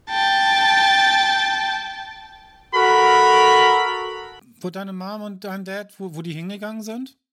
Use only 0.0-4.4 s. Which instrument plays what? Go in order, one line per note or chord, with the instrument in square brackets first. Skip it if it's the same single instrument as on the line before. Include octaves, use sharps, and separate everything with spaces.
[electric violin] G5 A5
[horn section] F#4 A4 A#4 B5